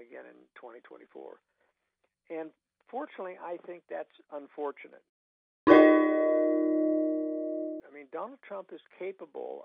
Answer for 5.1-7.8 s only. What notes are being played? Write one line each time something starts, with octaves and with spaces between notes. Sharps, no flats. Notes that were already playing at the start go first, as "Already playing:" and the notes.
D#4 F4 A#4 D5 D#5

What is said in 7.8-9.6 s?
I mean, Donald Trump is capable